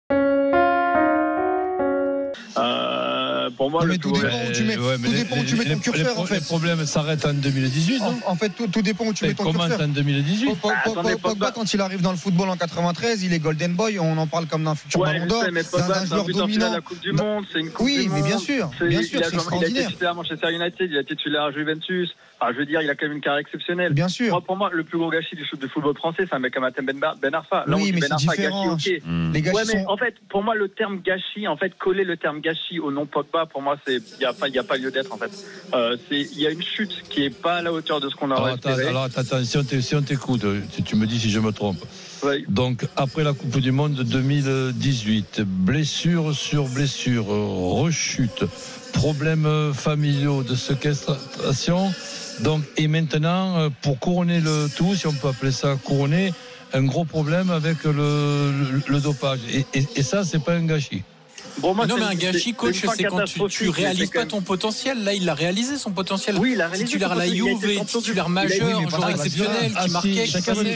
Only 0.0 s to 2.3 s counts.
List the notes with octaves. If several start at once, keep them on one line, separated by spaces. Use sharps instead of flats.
C#4
F4
D#4
F#4
C#4